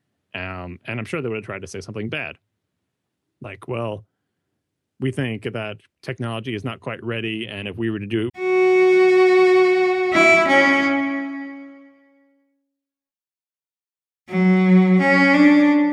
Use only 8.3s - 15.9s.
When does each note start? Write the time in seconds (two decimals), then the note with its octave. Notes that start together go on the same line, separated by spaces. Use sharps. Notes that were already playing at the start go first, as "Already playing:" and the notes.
8.39 F#4
10.13 E4
10.48 C#4
14.30 F#3
15.00 C#4
15.34 D4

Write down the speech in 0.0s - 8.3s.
Um, and I'm sure they would have tried to say something bad, like, "Well." we think that technology is not quite ready, and if we were to do it,